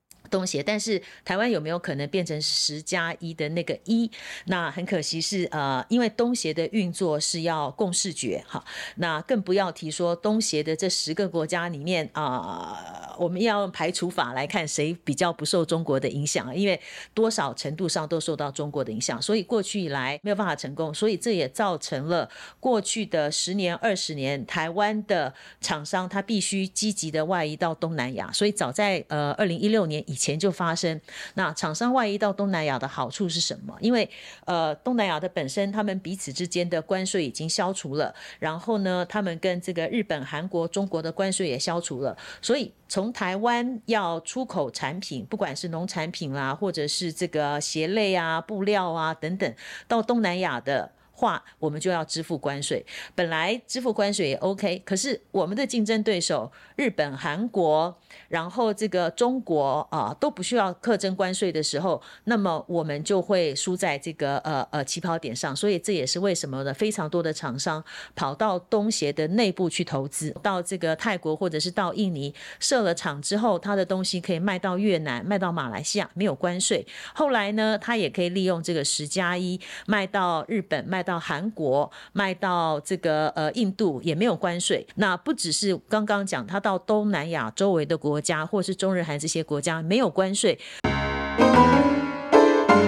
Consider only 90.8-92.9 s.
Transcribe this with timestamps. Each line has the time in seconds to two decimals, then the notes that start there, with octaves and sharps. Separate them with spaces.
90.84 C#2
91.38 A#3 C4 D#4 C5
91.53 E2 B4
91.72 C#4 D4
92.32 D4 E4 G#4 A4 C5 D5
92.69 G2 G#3 D4 F5 C6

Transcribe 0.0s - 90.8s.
东协，但是台湾有没有可能变成十加一的那个一？那很可惜是呃，因为东协的运作是要共视觉哈，那更不要提说东协的这十个国家里面啊、我们要用排除法来看谁比较不受中国的影响，因为多少程度上都受到中国的影响，所以过去以来没有办法成功，所以这也造成了过去的十年二十年，台湾的厂商他必须积极的外移到东南亚，所以早在呃二零一六年以以前就发生，那厂商外移到东南亚的好处是什么？因为呃，东南亚的本身他们彼此之间的关税已经消除了，然后呢，他们跟这个日本、韩国、中国的关税也消除了，所以从台湾要出口产品，不管是农产品啦、啊，或者是这个鞋类啊、布料啊等等，到东南亚的。话我们就要支付关税，本来支付关税也 OK，可是我们的竞争对手日本、韩国，然后这个中国啊都不需要课征关税的时候，那么我们就会输在这个呃呃起跑点上，所以这也是为什么呢？非常多的厂商跑到东协的内部去投资，到这个泰国或者是到印尼设了厂之后，他的东西可以卖到越南、卖到马来西亚没有关税，后来呢，他也可以利用这个十加一卖到日本卖。到韩国卖到这个呃印度也没有关税，那不只是刚刚讲，他到东南亚周围的国家，或是中日韩这些国家没有关税。